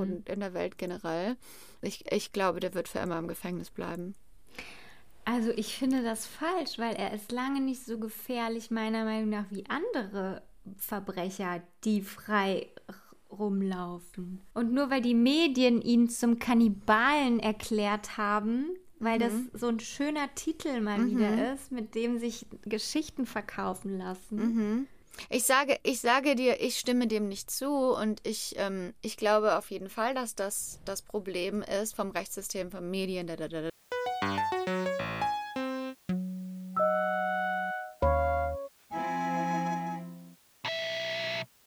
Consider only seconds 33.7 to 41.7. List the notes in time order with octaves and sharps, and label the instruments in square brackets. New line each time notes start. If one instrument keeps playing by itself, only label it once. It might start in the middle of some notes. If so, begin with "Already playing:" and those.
[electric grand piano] B4
F#5
G2
A5
F#4
F#3
C#5
A1
G#5
C4
[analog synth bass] F#3
[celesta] D#5 E6 [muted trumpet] F#5
[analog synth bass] D#2 [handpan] C#5 [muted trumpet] F5 [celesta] B5
[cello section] F3 C4 E4 [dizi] G#5
[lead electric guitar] B1 E5